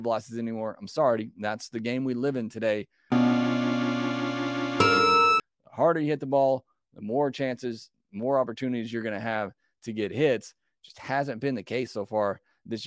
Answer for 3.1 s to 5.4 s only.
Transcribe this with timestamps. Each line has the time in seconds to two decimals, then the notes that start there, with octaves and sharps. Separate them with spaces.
3.12 B2 C#4 D4 F4
4.80 A#4 E6